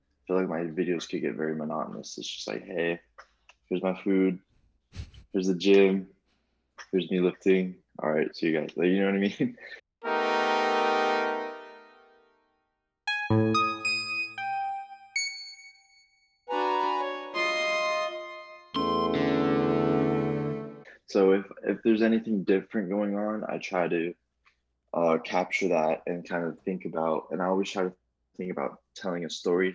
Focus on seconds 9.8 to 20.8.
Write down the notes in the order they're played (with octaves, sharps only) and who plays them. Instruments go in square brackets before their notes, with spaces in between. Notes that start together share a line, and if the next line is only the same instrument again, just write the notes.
[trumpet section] A3 B3 D#4 G4 A#4
[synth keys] G#5
A2
D#6
D#7
G5
C#7
[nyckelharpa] D4 F#4 [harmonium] B4 G#5 A#5
[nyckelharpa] C#5
[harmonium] F4 D#5 [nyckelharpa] C6 D#6
[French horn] E2 [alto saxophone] A3 [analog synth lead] C#4 [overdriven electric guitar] C6
[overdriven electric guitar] D3